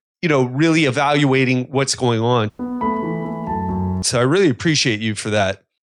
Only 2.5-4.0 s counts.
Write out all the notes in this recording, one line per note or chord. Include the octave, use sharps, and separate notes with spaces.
B3
A3 B5
E3
A3
F#2 A5
F#2